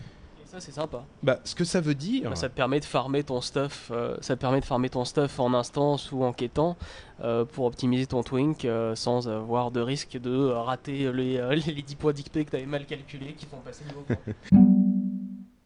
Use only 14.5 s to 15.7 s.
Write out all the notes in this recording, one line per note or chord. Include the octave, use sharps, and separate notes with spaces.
F#3 G3 B3